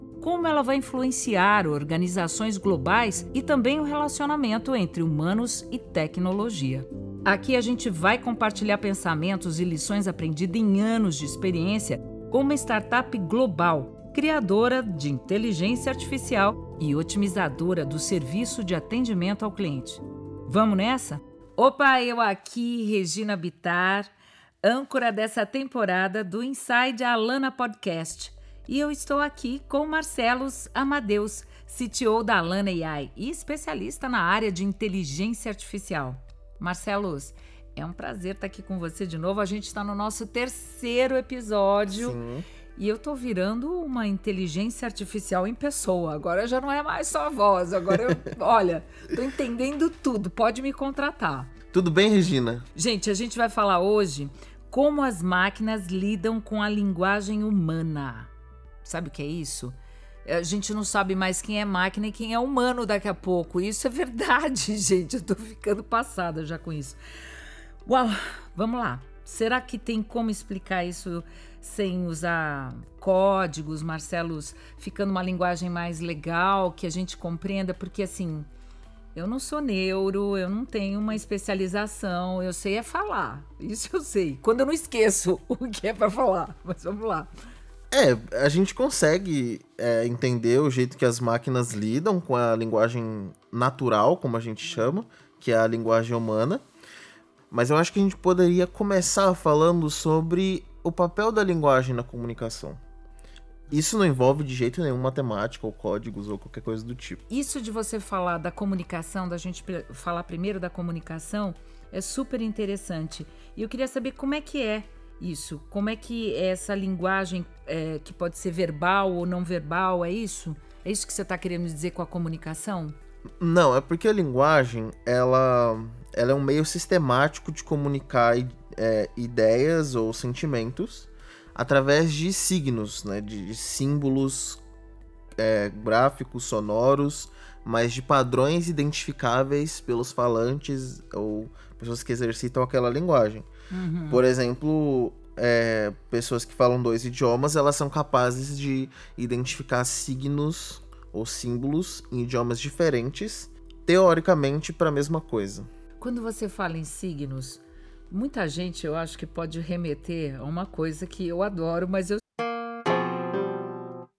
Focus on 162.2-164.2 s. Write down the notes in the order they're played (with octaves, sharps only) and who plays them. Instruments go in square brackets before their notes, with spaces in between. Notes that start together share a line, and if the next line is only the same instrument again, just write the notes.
[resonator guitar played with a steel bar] A#3
[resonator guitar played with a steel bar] B2 F3 C4 [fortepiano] G#4 C5
[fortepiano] G3